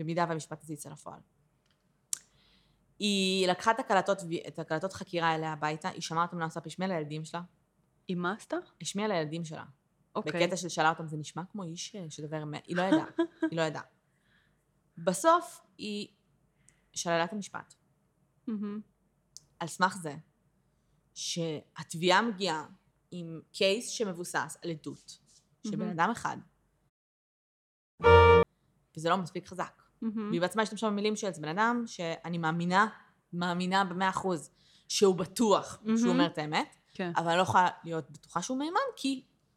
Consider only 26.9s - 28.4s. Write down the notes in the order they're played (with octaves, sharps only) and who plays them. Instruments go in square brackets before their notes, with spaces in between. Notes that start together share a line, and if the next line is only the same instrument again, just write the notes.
[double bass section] F2 [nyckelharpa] A#4 D5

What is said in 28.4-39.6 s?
וזה לא מספיק חזק. והיא בעצמה השתמשה במילים של זה בן אדם שאני מאמינה, מאמינה במאה אחוז, שהוא בטוח שהוא אומר את האמת, כן. אבל אני לא יכולה להיות בטוחה שהוא מהימן, כי